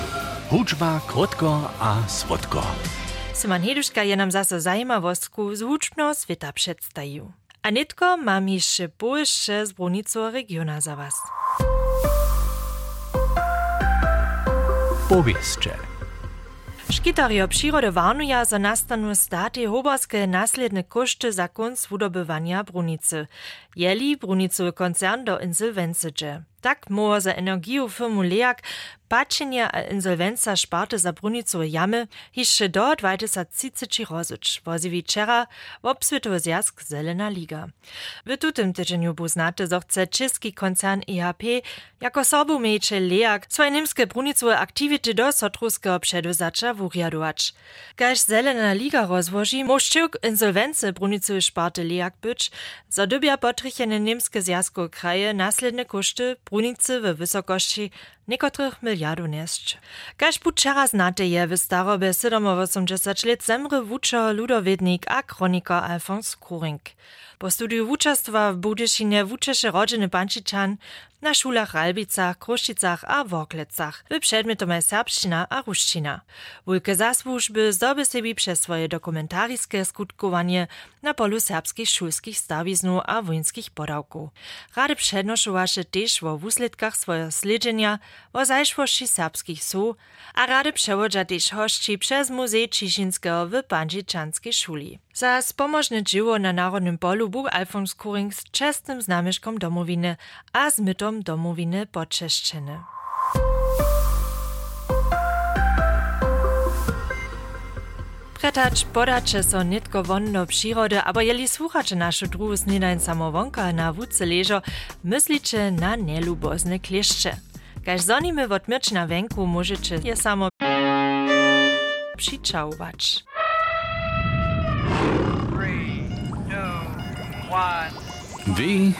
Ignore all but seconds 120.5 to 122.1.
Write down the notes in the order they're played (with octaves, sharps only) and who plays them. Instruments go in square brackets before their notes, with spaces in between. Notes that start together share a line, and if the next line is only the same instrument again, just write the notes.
[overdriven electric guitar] C#4 G#4
[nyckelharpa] D5